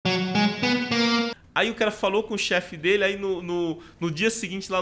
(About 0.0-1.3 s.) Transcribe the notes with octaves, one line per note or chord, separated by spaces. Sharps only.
F#3
G#3
B3
A#3